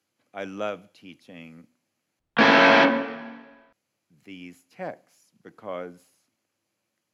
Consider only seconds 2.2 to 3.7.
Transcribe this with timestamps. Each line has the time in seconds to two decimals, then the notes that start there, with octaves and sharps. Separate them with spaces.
2.39 A#3 C#4 E4 A4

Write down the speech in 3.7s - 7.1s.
these texts, because